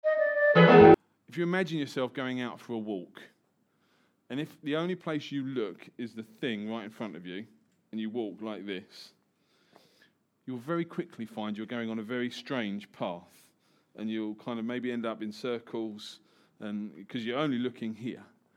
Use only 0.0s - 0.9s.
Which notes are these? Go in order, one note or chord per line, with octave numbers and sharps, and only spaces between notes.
D#5
D5
D5
E3 G#4 A4 B4
G#3 B3 A#4 D5 F#5
A1 F#4 G5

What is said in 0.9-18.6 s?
if you imagine yourself going out for a walk, and if the only place you look is the thing right in front of you, and you walk like this, you'll very quickly find you're going on a very strange path. And you'll kind of maybe end up in circles because you're only looking here